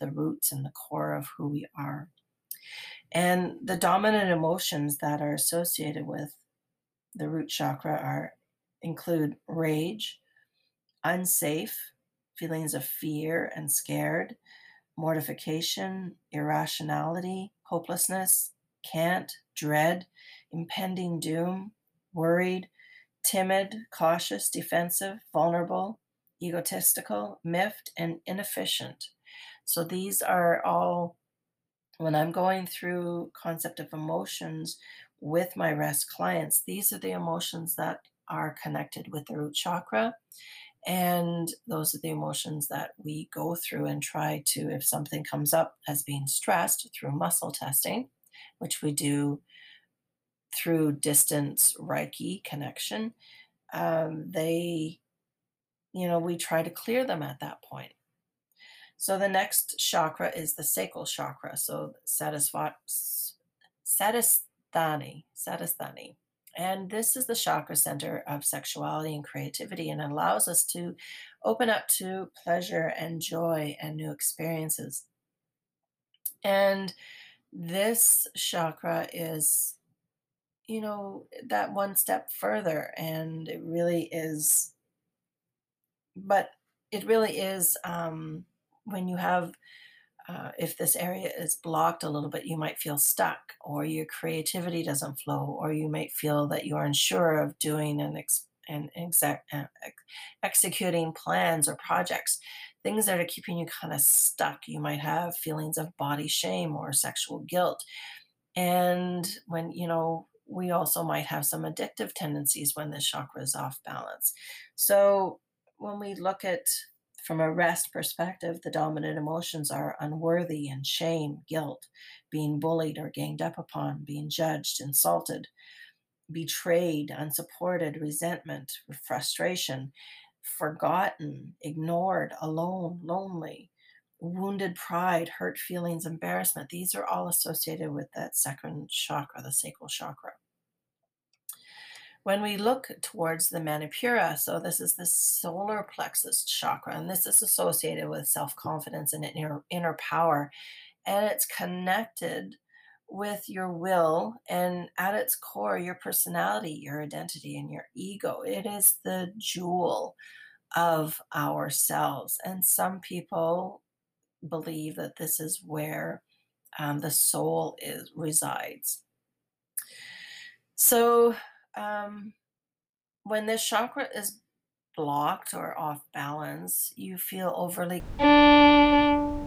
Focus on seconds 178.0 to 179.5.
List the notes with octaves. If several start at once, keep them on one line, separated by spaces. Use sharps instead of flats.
D4